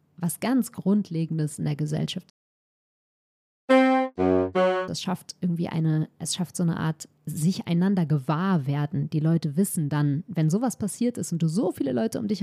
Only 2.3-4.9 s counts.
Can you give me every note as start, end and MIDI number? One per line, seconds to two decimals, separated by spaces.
3.69 4.03 60
4.18 4.44 42
4.56 4.83 54